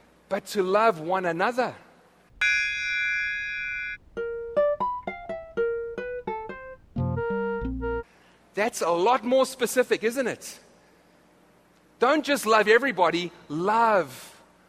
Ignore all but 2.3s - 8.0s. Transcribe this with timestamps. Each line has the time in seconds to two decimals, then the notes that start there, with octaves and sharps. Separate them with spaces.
2.41 F#6 G#6 C7 D7 D#7
4.17 A#4
4.57 D5
4.80 B5
5.07 F5
5.29 E5
5.57 A#4
5.98 B4
6.27 A4
6.49 C5
6.96 F#2 C3 F3 A#3
7.16 A#4
7.30 G3
7.61 A#1 C4
7.82 A#4